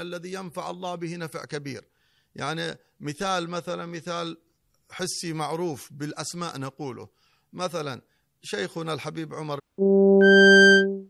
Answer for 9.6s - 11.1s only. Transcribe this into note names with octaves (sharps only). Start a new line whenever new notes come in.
G3
G6